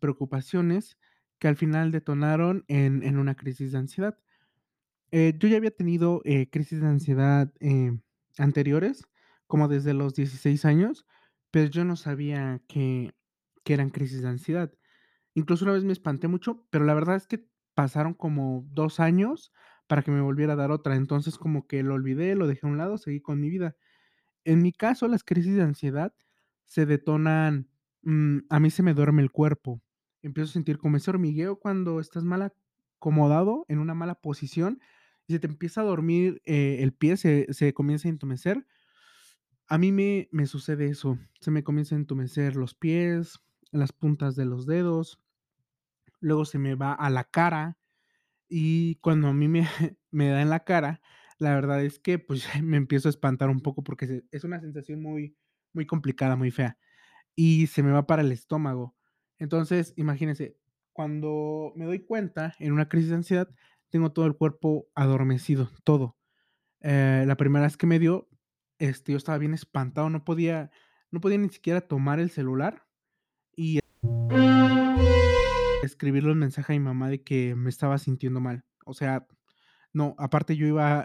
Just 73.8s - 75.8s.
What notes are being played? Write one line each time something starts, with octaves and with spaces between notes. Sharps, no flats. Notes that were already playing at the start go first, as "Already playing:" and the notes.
A#2
C4
E2 B4 C5
D#1